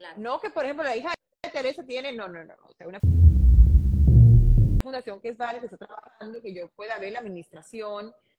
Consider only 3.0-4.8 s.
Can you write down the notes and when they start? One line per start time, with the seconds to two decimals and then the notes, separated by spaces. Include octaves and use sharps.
3.03 E2
3.24 B1
3.36 A#1
3.54 G#1
3.67 C2
3.93 C2
4.08 A#2
4.34 D#1
4.58 G2